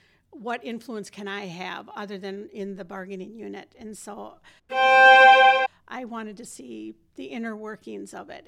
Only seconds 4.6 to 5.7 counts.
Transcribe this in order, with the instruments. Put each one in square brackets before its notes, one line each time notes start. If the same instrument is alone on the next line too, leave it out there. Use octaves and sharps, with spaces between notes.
[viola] C5 G5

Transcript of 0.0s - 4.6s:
what influence can I have other than in the bargaining unit? And so